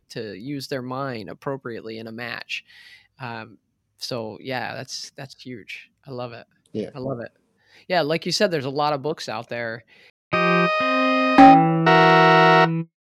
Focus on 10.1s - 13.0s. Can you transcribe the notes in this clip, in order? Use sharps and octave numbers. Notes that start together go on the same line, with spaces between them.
F3 G4 D#5
C4
E3 C#4 G5
F#4 A#4 E5